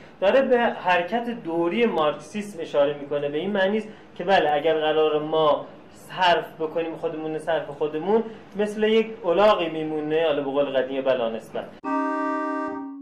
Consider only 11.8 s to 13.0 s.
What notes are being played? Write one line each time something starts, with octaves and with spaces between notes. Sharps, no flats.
C#4 D#4 G4